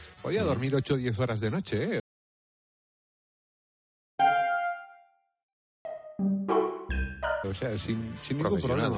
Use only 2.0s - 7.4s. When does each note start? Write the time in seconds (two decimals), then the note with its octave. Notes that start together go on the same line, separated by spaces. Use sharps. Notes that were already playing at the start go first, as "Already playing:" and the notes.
4.19 F5 G5
5.85 D#5
6.19 G3
6.48 E4 F#4 A4 G5 B5 C6
6.89 C2 G6 D#7
7.23 D5 D#5 A#5 F6 F#6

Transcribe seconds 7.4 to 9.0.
o sea, sin, sin ningún problema.